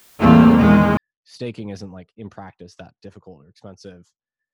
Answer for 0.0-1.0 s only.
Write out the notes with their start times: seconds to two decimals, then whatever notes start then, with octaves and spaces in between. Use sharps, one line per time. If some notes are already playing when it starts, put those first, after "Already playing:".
0.19 A1 E2 G3 A3 A#3 C4
0.57 A#1 E2 D#3 G#3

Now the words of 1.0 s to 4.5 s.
staking isn't like in practice that difficult or expensive.